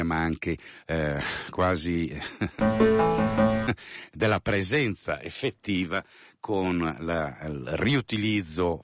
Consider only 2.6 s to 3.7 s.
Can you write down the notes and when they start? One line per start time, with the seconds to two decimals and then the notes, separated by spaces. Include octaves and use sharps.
2.61 A2
2.80 A3
2.99 E3
3.18 A2
3.38 A2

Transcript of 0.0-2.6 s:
ma anche eh, quasi